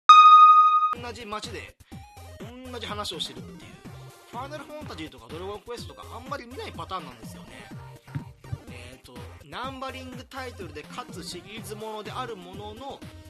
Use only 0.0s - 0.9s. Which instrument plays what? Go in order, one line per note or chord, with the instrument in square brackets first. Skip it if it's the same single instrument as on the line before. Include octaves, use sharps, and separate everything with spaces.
[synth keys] D#6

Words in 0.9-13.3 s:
じ街で同じ話をしてるっていう。ファイナルファンタジーとかドラゴンクエストとかあんまり見ないパターンなんですよね。ナンバリングタイトルでかつシリーズものであるものの